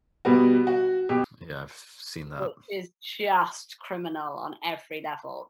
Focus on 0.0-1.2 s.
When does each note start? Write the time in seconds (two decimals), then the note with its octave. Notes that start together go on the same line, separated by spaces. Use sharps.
0.25 B2 G3 B3 F#4
0.67 F#4
1.09 B2 G4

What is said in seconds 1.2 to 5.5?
Yeah, I've seen that. Which is just criminal on every level.